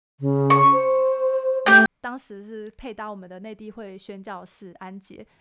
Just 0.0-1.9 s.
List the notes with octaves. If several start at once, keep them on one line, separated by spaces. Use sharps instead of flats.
C#3
C#6
C5
A3 G4 G6